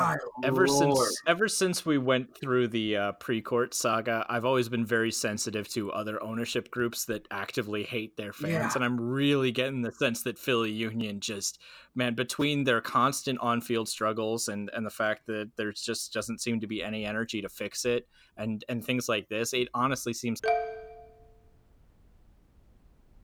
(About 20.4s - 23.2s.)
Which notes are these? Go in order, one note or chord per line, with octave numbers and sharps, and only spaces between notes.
A4 E5 F5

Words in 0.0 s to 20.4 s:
My Ever Lord. since ever since we went through the uh, Precourt saga, I've always been very sensitive to other ownership groups that actively hate their fans, Yeah. and I'm really getting the sense that Philly Union just man between their constant on-field struggles and and the fact that there's just doesn't seem to be any energy to fix it and and things like this, it honestly seems